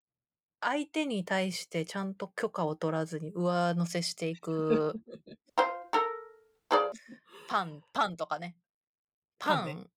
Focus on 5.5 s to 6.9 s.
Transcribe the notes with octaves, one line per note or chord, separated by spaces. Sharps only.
F4 C5
A4 A#4
F3 G#4 D5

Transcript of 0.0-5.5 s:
相手に対してちゃんと許可を取らずに上乗せしていく